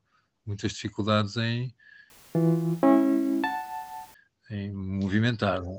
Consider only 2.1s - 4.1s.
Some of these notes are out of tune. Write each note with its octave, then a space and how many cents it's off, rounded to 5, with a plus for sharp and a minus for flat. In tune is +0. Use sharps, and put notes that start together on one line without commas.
E3 +0 F4 +5
G#3 +20 C#4 -25 E4 -10
F#5 +0 A5 +0